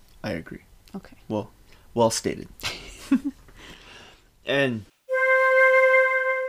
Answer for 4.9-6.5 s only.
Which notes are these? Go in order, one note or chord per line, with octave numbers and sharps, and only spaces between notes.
C5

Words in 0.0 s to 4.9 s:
I agree. Okay. Well, well stated. and